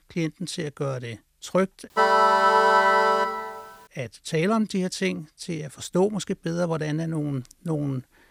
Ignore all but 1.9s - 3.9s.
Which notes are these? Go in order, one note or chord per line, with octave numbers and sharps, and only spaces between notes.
G3 A3 A4 B5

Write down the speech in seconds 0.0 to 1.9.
klienten til at gøre det trygt